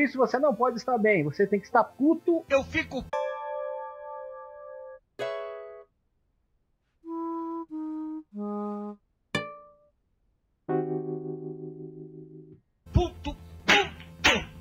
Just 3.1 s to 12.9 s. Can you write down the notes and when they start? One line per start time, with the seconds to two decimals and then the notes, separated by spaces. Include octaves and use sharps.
3.13 C5 D5 A5 D6 G#6
5.19 G#4 B4 C#5 E5
7.04 E4
7.70 D#4
8.33 G#3
9.35 D5
10.68 D#3 C4 D#4 F#4 G4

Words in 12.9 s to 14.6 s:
puto, puto